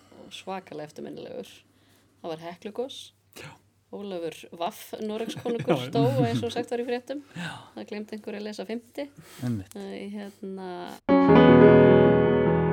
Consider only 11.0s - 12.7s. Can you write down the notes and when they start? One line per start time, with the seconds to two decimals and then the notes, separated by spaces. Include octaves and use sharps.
11.09 F#3 C#4
11.28 E2 G#3
11.35 B3
11.48 B2
11.61 G#3
11.67 B2
11.87 F#3
12.06 B2
12.26 B2
12.46 E2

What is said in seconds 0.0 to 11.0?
svakalega eftirminnilegur. Það var Heklugos, Ólafur Vaff, Noregskonungur Já. stó eins og sagt var í fréttum. Það glemt einhverju að lesa 50. Einmitt. Uh, hérna,